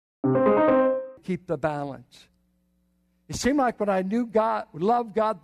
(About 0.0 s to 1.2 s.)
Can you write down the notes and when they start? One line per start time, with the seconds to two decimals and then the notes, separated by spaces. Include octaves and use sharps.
0.24 C3
0.35 C4
0.46 G#3
0.57 D#4
0.68 C4